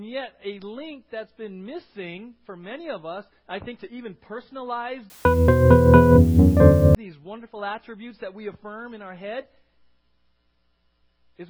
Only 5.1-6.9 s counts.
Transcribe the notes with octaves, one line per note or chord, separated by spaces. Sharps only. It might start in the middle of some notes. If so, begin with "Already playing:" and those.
E2 B4
B2 C5
E2 B4
E2 B4
F#2
F#2
D5
D3 C5